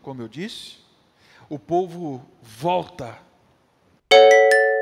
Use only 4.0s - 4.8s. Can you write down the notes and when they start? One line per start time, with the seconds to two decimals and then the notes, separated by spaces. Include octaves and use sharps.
4.11 A4 C#5 F#5 C#7
4.31 B6
4.51 A6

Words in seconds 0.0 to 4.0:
como eu disse, o povo volta,